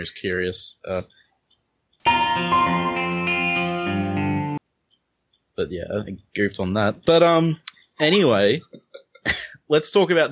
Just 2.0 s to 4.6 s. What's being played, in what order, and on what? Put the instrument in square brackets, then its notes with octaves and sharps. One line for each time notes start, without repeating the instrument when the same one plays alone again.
[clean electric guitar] F4 [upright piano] A#5
[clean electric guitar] F3
[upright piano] C6
[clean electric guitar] F2
C4
F4
F3
G2
D3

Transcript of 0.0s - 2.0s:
who's curious. Uh,